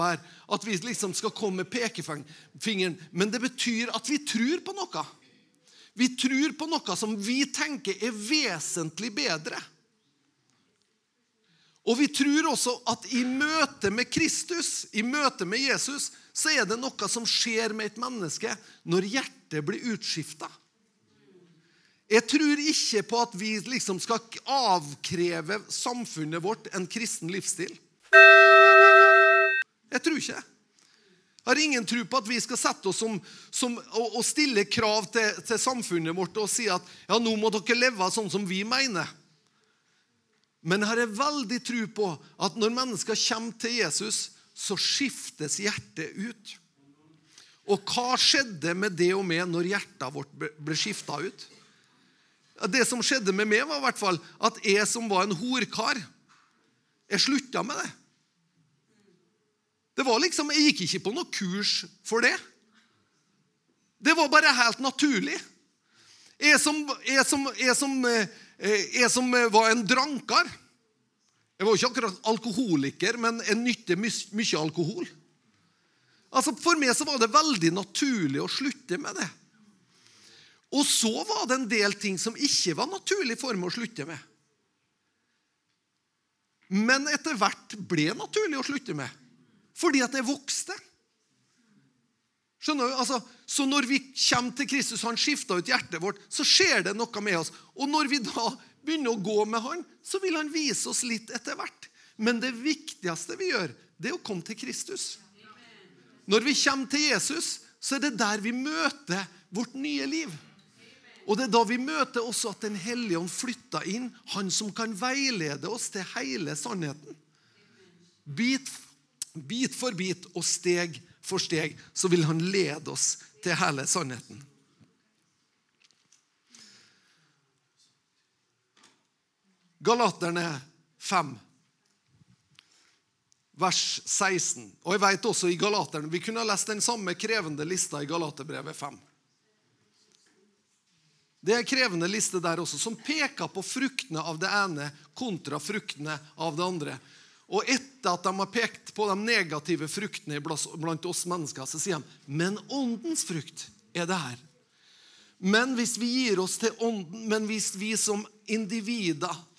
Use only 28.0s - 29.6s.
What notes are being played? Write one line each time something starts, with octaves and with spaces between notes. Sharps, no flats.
G4 E5 G6 A#6 E7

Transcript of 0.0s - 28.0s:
være, at vi liksom skal komme med pekefingeren, men det betyr at vi tror på noe. Vi tror på noe som vi tenker er vesentlig bedre. Og vi tror også at i møte med Kristus, i møte med Jesus, så er det noe som skjer med et menneske når hjertet blir utskifta. Jeg tror ikke på at vi liksom skal avkreve samfunnet vårt en kristen livsstil.